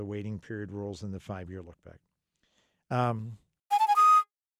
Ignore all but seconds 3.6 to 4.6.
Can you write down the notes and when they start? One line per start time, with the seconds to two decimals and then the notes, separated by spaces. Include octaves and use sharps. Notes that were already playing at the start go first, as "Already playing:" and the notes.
3.71 G#5
3.79 A5
3.88 G#5
3.96 D#6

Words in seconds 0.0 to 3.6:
the waiting period rules and the five year look back. Um,